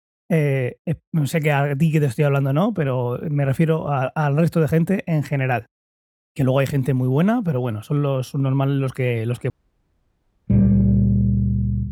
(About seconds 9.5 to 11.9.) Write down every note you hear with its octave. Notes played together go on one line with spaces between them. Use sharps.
C#2 A#2 G3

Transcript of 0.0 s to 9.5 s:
Eh, no sé que a ti que te estoy hablando no, pero me refiero al resto de gente en general. Que luego hay gente muy buena, pero bueno, son los normales los que, los que